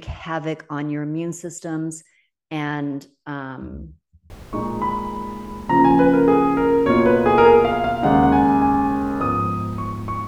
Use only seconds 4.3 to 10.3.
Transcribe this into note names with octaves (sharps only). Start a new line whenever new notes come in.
A#2 G#3 D#4 C#6
B5
C#3 F3 A#3 F4 A#5
G#5
B4
A#4
G#4
A#4
B2 A#3 F4 C#5
B4
G#4
A#4
G#4
F5
F5
D#2 C#3 G#3 D#4 F#5
F#5
G#5
G#5
G#2 F3 B3 D#4 D#6
C#6
C#6